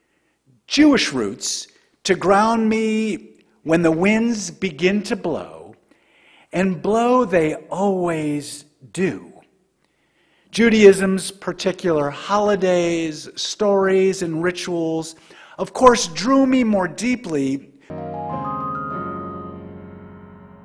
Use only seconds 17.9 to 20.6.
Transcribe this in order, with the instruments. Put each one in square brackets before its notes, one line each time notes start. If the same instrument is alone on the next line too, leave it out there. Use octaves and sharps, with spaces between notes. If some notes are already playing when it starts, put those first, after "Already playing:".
Already playing: [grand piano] F#2 D#3 A#3 D#4
[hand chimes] F5
G#5
[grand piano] D#2 C#3 G#3 C4 [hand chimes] C6
[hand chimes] D#6
D#6
F6
[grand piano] F#1 F#2 F3 G#3 [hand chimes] D#6